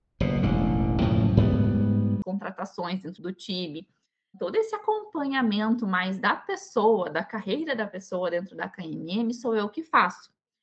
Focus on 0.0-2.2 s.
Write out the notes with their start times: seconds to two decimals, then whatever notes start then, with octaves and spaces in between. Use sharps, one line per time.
0.20 F#1 B2
0.43 E1 A1 D3
1.01 F#2 A2 C#3 F3
1.37 G#2 G3 B3